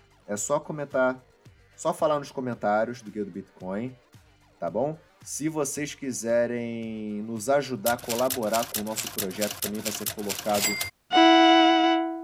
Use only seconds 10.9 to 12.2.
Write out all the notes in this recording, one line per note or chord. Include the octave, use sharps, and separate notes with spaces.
E4 F#5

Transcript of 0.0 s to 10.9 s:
É só comentar, só falar nos comentários do Guia do Bitcoin, tá bom? Se vocês quiserem nos ajudar a colaborar com o nosso projeto, também vai ser colocado